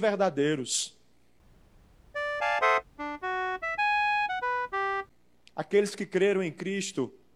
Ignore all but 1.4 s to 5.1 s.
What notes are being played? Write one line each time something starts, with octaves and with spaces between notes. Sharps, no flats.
D5
D5 F5 G#5 A5
A4 C5 E5 F#5 C6 D#6
D4
F#4
E5
G#5
F#5
B4
G4